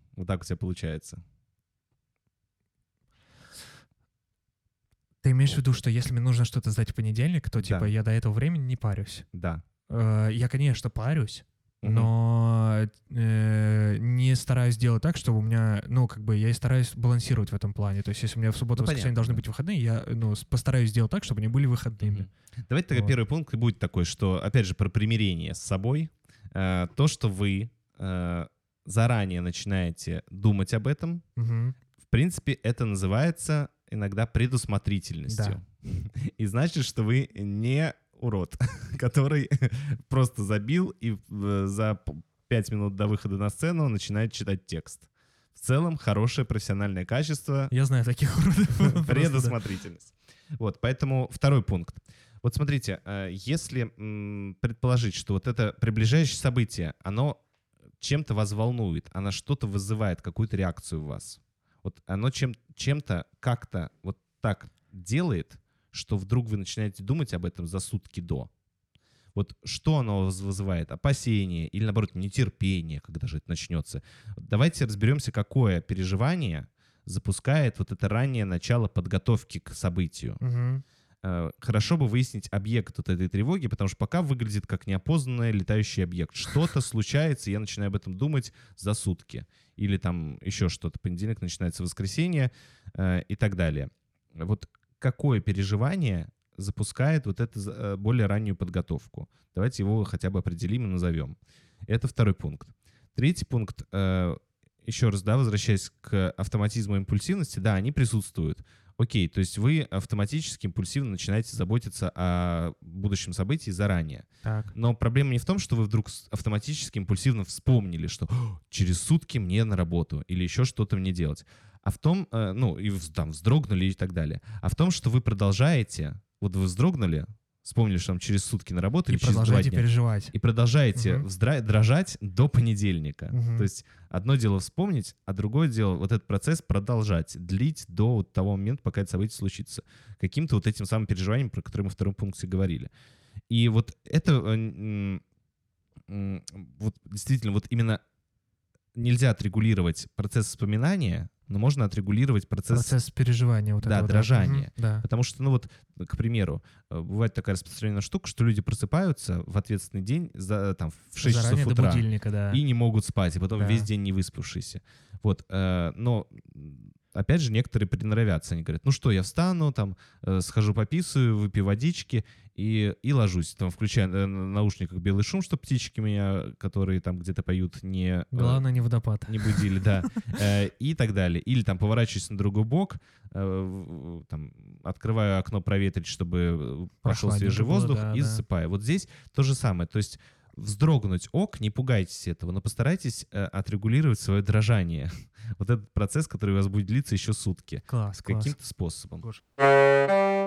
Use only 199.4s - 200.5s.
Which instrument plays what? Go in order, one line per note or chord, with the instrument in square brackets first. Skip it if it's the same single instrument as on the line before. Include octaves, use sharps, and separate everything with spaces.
[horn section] C#3
G3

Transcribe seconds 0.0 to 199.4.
Вот так у тебя получается. Ты имеешь в виду, что если мне нужно что-то сдать в понедельник, то, типа, Да. я до этого времени не парюсь? Да. Э, Я, конечно, парюсь, Мгм. но э, не стараюсь делать так, чтобы у меня, ну, как бы, я и стараюсь балансировать в этом плане. То есть, если у меня в субботу Ну, воскресенье понятно, должны да. быть выходные, я, ну, постараюсь сделать так, чтобы они были выходными. Мгм. Давайте тогда Вот. первый пункт будет такой, что, опять же, про примирение с собой. Э, То, что вы э, заранее начинаете думать об этом, Мгм. в принципе, это называется иногда предусмотрительностью. И значит, что вы не урод, который просто забил и э, за пять минут до выхода на сцену начинает читать текст. В целом, хорошее профессиональное качество Я знаю таких уродов. Предусмотрительность. Вот, поэтому второй пункт. Вот смотрите, э, если предположить, что вот это приближающее событие, оно чем-то вас волнует, оно что-то вызывает, какую-то реакцию в вас. Вот оно чем, чем-то как-то вот так делает, что вдруг вы начинаете думать об этом за сутки до. Вот что оно вызывает? Опасение или, наоборот, нетерпение, когда же это начнется? Давайте разберемся, какое переживание запускает вот это раннее начало подготовки к событию. Э, Хорошо бы выяснить объект вот этой тревоги, потому что пока выглядит как неопознанный летающий объект. Что-то случается, я начинаю об этом думать за сутки. Или там еще что-то. Понедельник начинается воскресенье э, и так далее. Вот какое переживание запускает вот эту э, более раннюю подготовку? Давайте его хотя бы определим и назовем. Это второй пункт. Третий пункт, э, еще раз, да, возвращаясь к автоматизму и импульсивности, да, они присутствуют. Окей, то есть вы автоматически, импульсивно начинаете заботиться о будущем событии заранее. Так. Но проблема не в том, что вы вдруг автоматически, импульсивно вспомнили, что «О, через сутки мне на работу или еще что-то мне делать. А в том, э, ну, и там вздрогнули и так далее. А в том, что вы продолжаете, вот вы вздрогнули, вспомнили, что там через сутки на работу И или через два дня, переживать. и продолжаете Мгм. вздра- дрожать до понедельника. Мгм. То есть одно дело вспомнить, а другое дело вот этот процесс продолжать, длить до вот того момента, пока это событие случится. Каким-то вот этим самым переживанием, про которые мы в втором пункте говорили. И вот это э, вот действительно вот именно нельзя отрегулировать процесс вспоминания, но можно отрегулировать процесс Процесс переживания вот Да, этого. дрожания. Да. Потому что, ну вот, к примеру, э, бывает такая распространенная штука, что люди просыпаются в ответственный день за, там, в 6 Заранее часов утра да. и не могут спать, и потом Да. весь день не выспавшиеся. Вот, э, но опять же некоторые приноровятся, они говорят, ну что, я встану, там, э, схожу пописываю, выпью водички и, и ложусь, там, включая э, на наушниках белый шум, чтобы птички меня, которые там где-то поют, не... э, Главное не водопад. не будили, да, Э, и так далее. Или там поворачиваюсь на другой бок, э, там, открываю окно проветрить, чтобы э, пошел Прохладненько свежий было, воздух да, и да. засыпаю. Вот здесь то же самое. То есть вздрогнуть ок, не пугайтесь этого, но постарайтесь э, отрегулировать свое дрожание. Вот этот процесс, который у вас будет длиться еще сутки. Класс, класс. Каким-то способом. Гош,